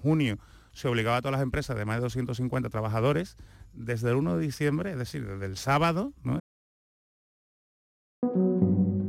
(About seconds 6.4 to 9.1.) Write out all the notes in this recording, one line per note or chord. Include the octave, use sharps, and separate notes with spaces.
B3
F#3
G2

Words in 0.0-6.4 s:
junio se obligaba a todas las empresas de más de 250 trabajadores, desde el 1 de diciembre, es decir, desde el sábado, ¿no?